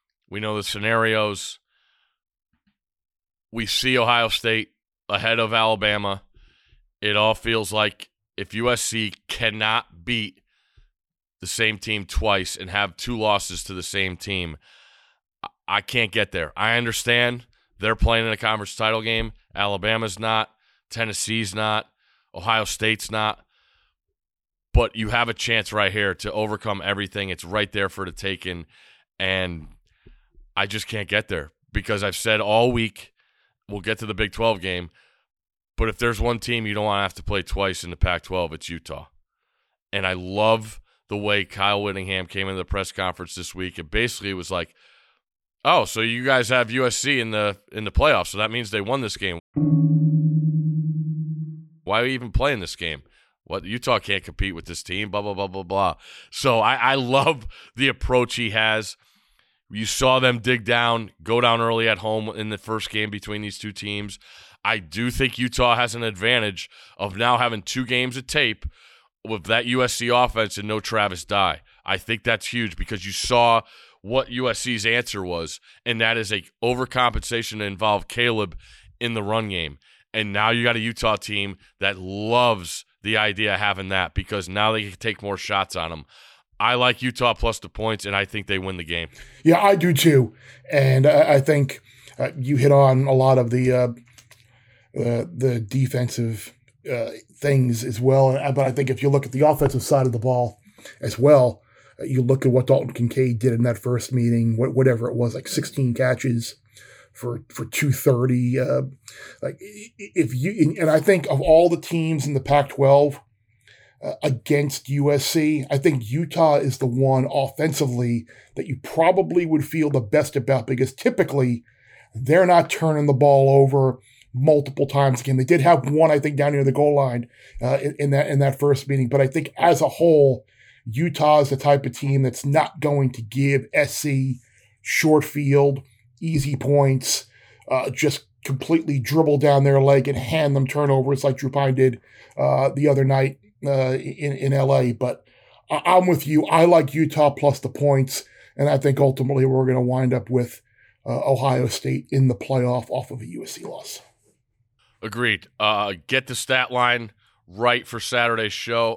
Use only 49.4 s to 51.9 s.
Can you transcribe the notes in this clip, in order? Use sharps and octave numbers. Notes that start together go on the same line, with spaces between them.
D#3 E3 C#4 D4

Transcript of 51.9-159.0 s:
Why are you even playing this game? What Utah can't compete with this team? Blah blah blah blah blah." So I, I love the approach he has. You saw them dig down, go down early at home in the first game between these two teams. I do think Utah has an advantage of now having two games of tape with that USC offense and no Travis Dye. I think that's huge because you saw what USC's answer was, and that is a overcompensation to involve Caleb in the run game. And now you got a Utah team that loves the idea of having that because now they can take more shots on them. I like Utah plus the points, and I think they win the game. Yeah, I do too. And I, think uh, you hit on a lot of the uh, uh, the defensive uh, things as well. But I think if you look at the offensive side of the ball as well, uh, you look at what Dalton Kincaid did in that first meeting, whatever it was, like 16 catches for for 230. Uh, like if you and I think of all the teams in the Pac-12 uh, against USC, I think Utah is the one offensively that you probably would feel the best about because typically they're not turning the ball over multiple times again. They did have one, I think, down near the goal line uh, in, in, that in that first meeting, but I think as a whole, Utah is the type of team that's not going to give SC short field, easy points, uh, just completely dribble down their leg and hand them turnovers like Drew Pyne did uh, the other night uh, in in LA. But I- am with you. I like Utah plus the points, and I think ultimately we're going to wind up with. Uh, Ohio State in the playoff off of a USC loss. Agreed. Uh, get the stat line right for Saturday's show.